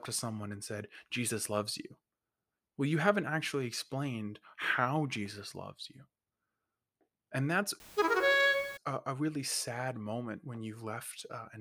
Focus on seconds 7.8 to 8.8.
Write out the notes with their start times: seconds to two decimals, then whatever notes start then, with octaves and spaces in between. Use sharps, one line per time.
7.97 G#4
8.03 E4
8.09 A#4
8.15 F#4
8.21 C#5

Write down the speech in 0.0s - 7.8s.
to someone and said, Jesus loves you, well, you haven't actually explained how Jesus loves you. And that's